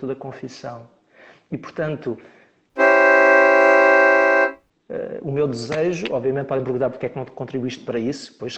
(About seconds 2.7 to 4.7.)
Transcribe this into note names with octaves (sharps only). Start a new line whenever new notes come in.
C#4 E4 G4 C5